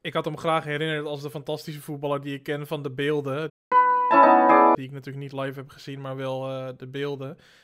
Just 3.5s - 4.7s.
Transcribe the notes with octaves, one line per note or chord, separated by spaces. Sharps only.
B4
C#4 E4 A5
B3 D#4 A5
E4 G#4 D5